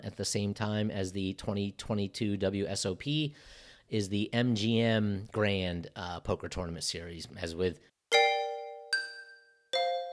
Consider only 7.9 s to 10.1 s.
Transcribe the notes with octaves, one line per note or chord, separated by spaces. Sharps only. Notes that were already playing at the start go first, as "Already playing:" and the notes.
A#4 D5 G5 C7
G6
C5 F5